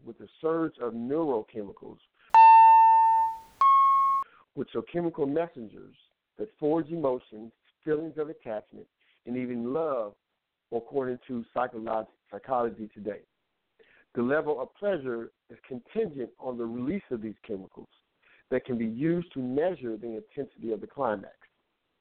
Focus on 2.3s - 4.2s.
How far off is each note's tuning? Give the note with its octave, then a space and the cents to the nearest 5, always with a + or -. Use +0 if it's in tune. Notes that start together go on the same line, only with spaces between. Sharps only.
A5 +35
C#6 -30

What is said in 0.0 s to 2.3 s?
with a surge of neurochemicals,